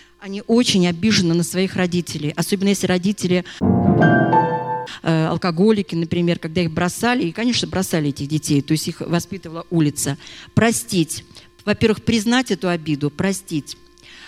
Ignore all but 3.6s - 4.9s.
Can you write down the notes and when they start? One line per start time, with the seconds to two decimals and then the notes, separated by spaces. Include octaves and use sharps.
3.61 G1 F#2 A#2
3.85 B2 D3 F3 A3
3.98 C3 E3 D5 F5 G6
4.32 B4 A5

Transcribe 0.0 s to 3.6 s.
они очень обижены на своих родителей, особенно если родители